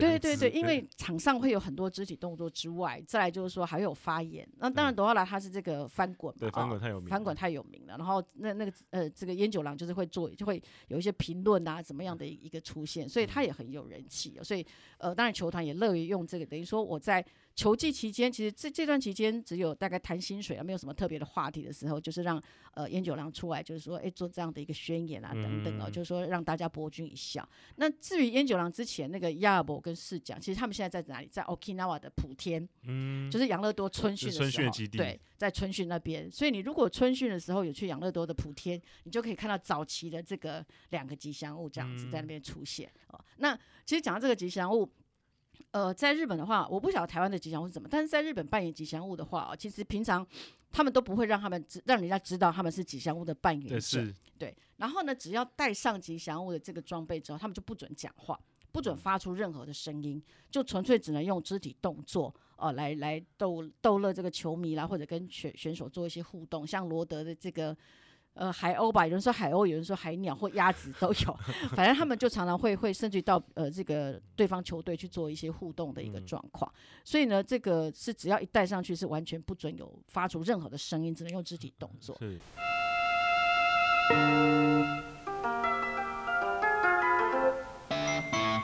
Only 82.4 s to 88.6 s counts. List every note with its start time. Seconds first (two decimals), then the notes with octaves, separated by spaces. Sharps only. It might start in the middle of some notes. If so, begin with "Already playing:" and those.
82.59 F5 E6
84.10 D3 D4 A#4
85.27 G4
85.43 A#3
85.63 E5
85.82 E6
85.97 G5
86.27 F5
86.41 G3
86.62 G#4
86.83 F4
87.02 B5
87.19 A3
87.32 C4
87.91 D3 E5
88.08 C7
88.33 A2 E4 C#6 C#7